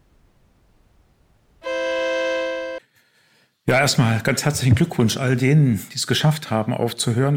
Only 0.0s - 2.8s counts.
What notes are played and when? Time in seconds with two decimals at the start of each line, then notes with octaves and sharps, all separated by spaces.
1.65 E4 C5